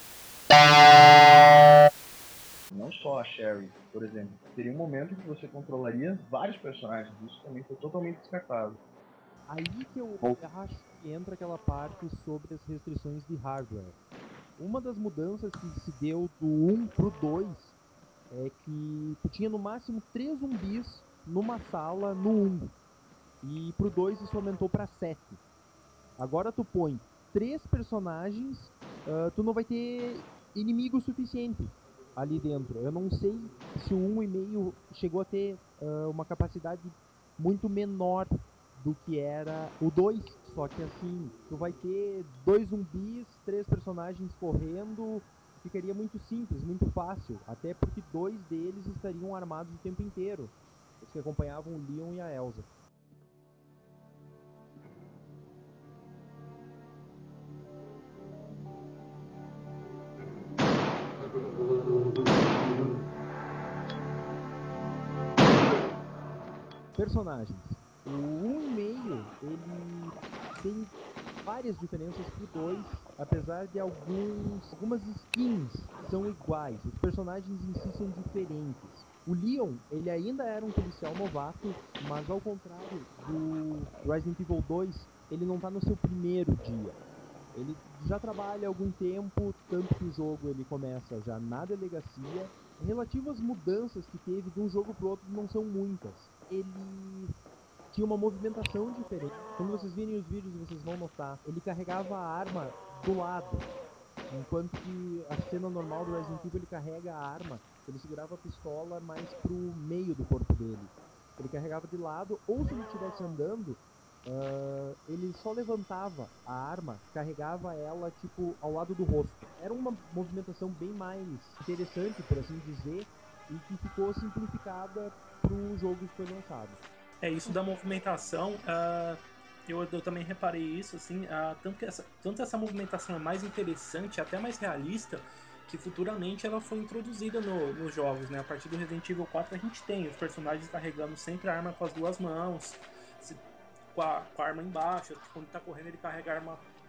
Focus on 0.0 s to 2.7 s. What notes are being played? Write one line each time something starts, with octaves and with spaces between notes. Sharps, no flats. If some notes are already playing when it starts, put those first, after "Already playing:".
D5 F#5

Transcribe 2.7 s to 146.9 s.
Não só a Sherry, por exemplo. Teria um momento que você controlaria vários personagens. Isso também foi totalmente descartado. Aí que eu acho que entra aquela parte sobre as restrições de hardware. Uma das mudanças que se deu do 1 pro 2 é que tu tinha no máximo 3 zumbis numa sala no 1. E pro 2 isso aumentou para 7. Agora tu põe três personagens, uh, tu não vai ter inimigo suficiente ali dentro. Eu não sei se o 1,5 chegou a ter uh, uma capacidade muito menor do que era o 2. Só que assim, tu vai ter dois zumbis, três personagens correndo, ficaria muito simples, muito fácil. Até porque dois deles estariam armados o tempo inteiro. Os que acompanhavam o Leon e a Elsa. Personagens. O 1,5 ele tem várias diferenças pro 2, apesar de alguns, algumas skins são iguais, os personagens em si são diferentes. O Leon, ele ainda era um policial novato, mas ao contrário do Resident Evil 2, ele não está no seu primeiro dia. Ele já trabalha há algum tempo, tanto que o jogo ele começa já na delegacia. Relativas mudanças que teve de um jogo pro outro não são muitas. Ele tinha uma movimentação diferente. Quando vocês virem os vídeos, vocês vão notar. Ele carregava a arma do lado. Enquanto que a cena normal do Resident Evil ele carrega a arma, ele segurava a pistola mais pro meio do corpo dele. Ele carregava de lado, ou se ele estivesse andando, Uh, ele só levantava a arma, carregava ela tipo ao lado do rosto. Era uma movimentação bem mais interessante, por assim dizer, e que ficou simplificada pro jogo que foi lançado. É isso da movimentação. Uh, eu, eu, também reparei isso, assim, uh, tanto que essa, tanto essa movimentação é mais interessante, até mais realista, que futuramente ela foi introduzida no, nos jogos, né? A partir do Resident Evil 4 a gente tem os personagens carregando sempre a arma com as duas mãos com a, com a arma embaixo. Quando tá correndo, ele carrega a arma